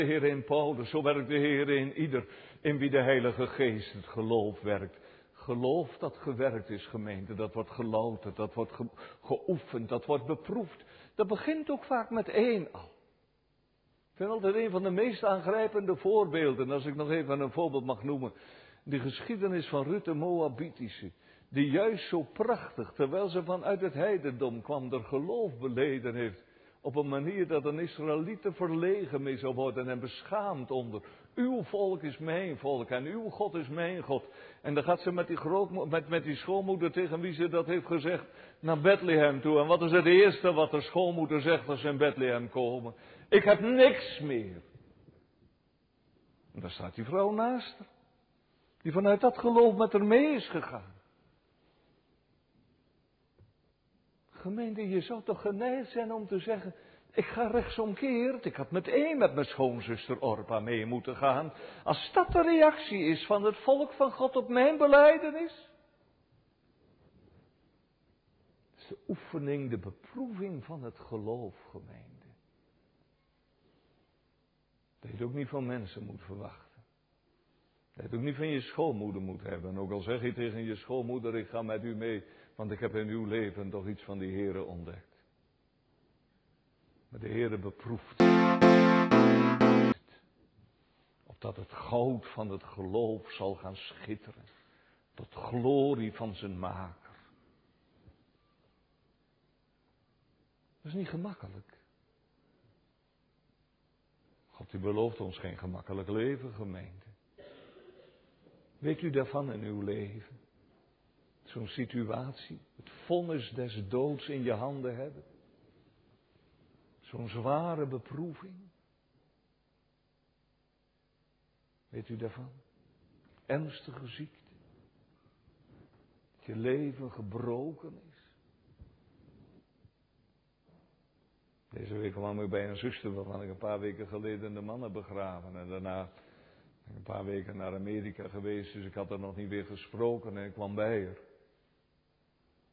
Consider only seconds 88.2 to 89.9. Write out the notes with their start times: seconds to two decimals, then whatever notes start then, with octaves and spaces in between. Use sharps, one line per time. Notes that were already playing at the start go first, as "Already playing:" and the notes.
Already playing: F3 A3 C4 F4
88.61 F3 A3 C4 F4
89.11 B2 A3 C4 E4
89.61 B2 A3 C4 E4